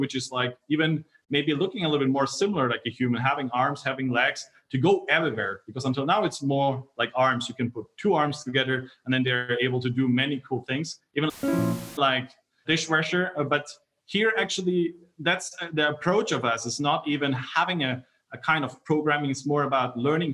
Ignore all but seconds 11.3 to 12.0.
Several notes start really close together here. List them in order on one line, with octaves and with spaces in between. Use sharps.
C#4 E4 F3 A#2